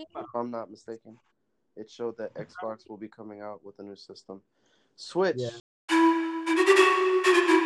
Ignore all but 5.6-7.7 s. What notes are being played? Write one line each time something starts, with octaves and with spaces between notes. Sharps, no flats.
E4
E4
F#4
G4
F#4
F#4
F4
E4